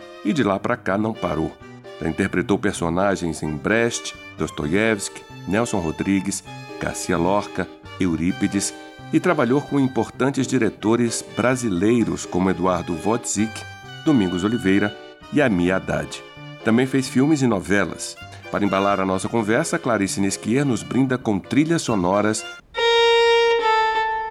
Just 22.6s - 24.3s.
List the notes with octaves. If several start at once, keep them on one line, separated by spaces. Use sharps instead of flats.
A#4
A4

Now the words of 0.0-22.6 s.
e de lá para cá não parou. Já interpretou personagens em Brecht, Dostoiévski, Nelson Rodrigues, Garcia Lorca, Eurípides e trabalhou com importantes diretores brasileiros como Eduardo Wodzik, Domingos Oliveira e Ami Haddad. Também fez filmes e novelas. Para embalar a nossa conversa, Clarice Nesquier nos brinda com trilhas sonoras